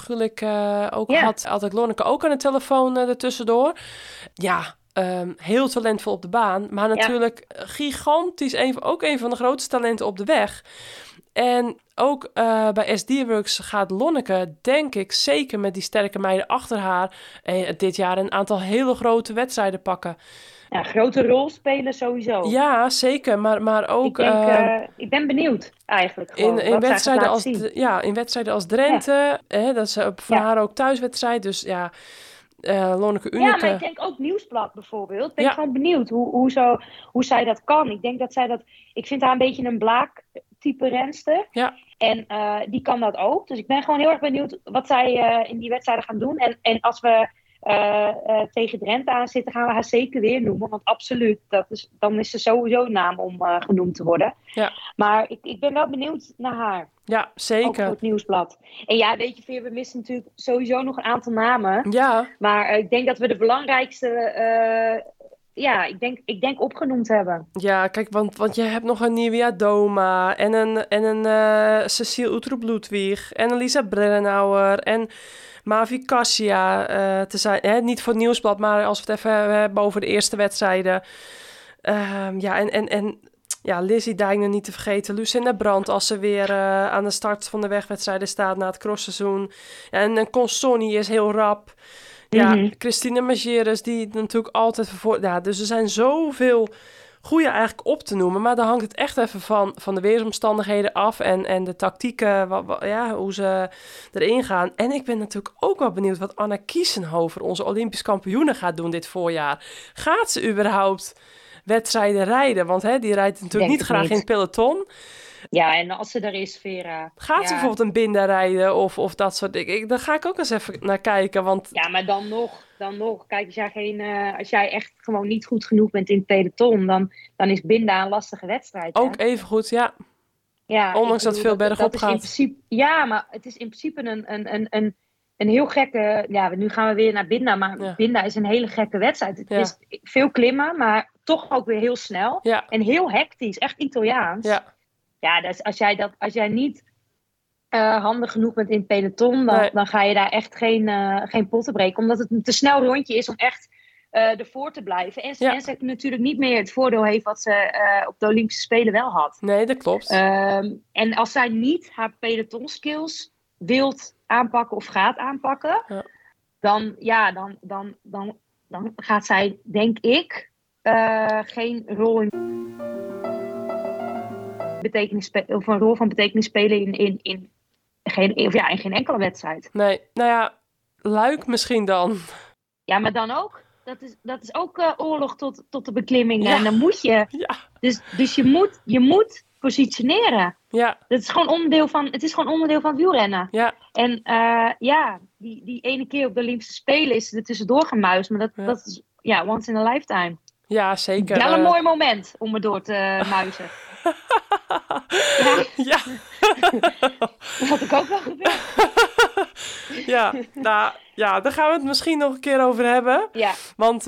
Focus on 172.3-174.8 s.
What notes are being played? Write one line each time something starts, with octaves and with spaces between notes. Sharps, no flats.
A#2 F4
A#2
A#2
A#2 D5
G3
G3
A#2 E5
G3
A#2
G3 E5
G3 E5
A#2 F5
E5
A2 F5
G3
G3
E3 E5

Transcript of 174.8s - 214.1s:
betekenis of een rol van betekenis spelen in, in, in, geen, of ja, in geen enkele wedstrijd. Nee, nou ja, Luik misschien dan. Ja, maar dan ook. Dat is, dat is ook eh, oorlog tot, tot de beklimming. Ja. En dan moet je. Ja, Dus, dus je, moet, je moet positioneren. ja, Dat is gewoon onderdeel van, het is gewoon onderdeel van het wielrennen. ja. En eh, ja, die, die ene keer op de Olympische Spelen is er tussendoor gemuist. Maar dat, Ja. dat is ja, once in a lifetime. Ja, zeker. Wel een mooi moment om er door te muizen. Ja, Ja, dat had ik ook wel gebeurd. ja, nou, ja, daar gaan we het misschien nog een keer over hebben. Ja, Want